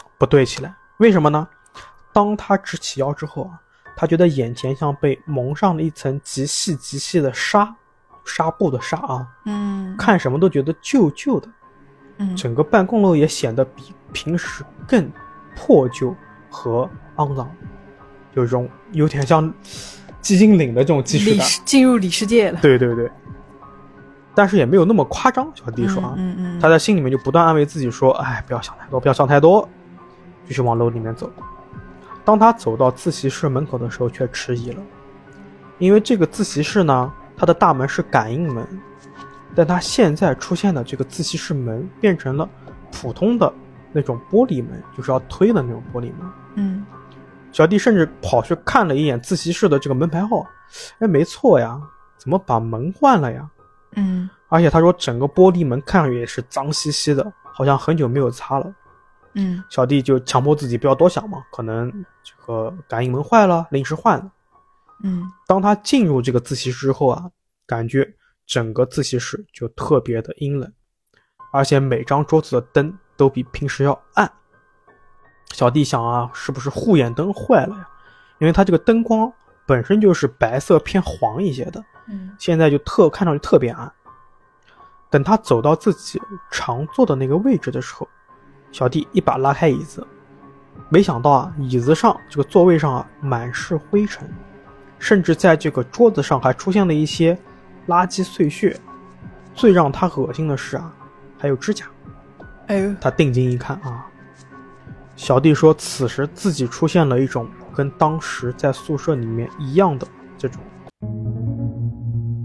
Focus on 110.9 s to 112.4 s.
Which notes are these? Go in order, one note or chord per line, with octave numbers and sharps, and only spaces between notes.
A2 G#3
A#2 G#3
A3
A#2 C#4
C#4
A#2
A#2
A#2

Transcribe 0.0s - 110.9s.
不对起来。为什么呢？当他直起腰之后啊，他觉得眼前像被蒙上了一层极细极细的纱，纱布的纱啊，嗯，看什么都觉得旧旧的。嗯整个办公楼也显得比平时更破旧和肮脏，有一种有点像寂静岭的这种既视里感。进入里世界了。对对对，但是也没有那么夸张。小弟说啊，嗯嗯，他在心里面就不断安慰自己说：“哎，不要想太多，不要想太多。”继续往楼里面走。当他走到自习室门口的时候，却迟疑了，因为这个自习室呢，它的大门是感应门，但它现在出现的这个自习室门变成了普通的那种玻璃门，就是要推的那种玻璃门。嗯小弟甚至跑去看了一眼自习室的这个门牌号，哎，没错呀，怎么把门换了呀？嗯而且他说整个玻璃门看上去也是脏兮兮的，好像很久没有擦了。嗯小弟就强迫自己不要多想嘛，可能这个感应门坏了，临时换的。嗯当他进入这个自习室之后啊，感觉整个自习室就特别的阴冷，而且每张桌子的灯都比平时要暗。小弟想啊，是不是护眼灯坏了呀？因为它这个灯光本身就是白色偏黄一些的，嗯现在就特看上去特别暗。等他走到自己常坐的那个位置的时候，小弟一把拉开椅子，没想到啊，椅子上这个座位上啊满是灰尘，甚至在这个桌子上还出现了一些垃圾碎屑。最让他恶心的是啊，还有指甲。哎呦，他定睛一看啊，小弟说，此时自己出现了一种跟当时在宿舍里面一样的这种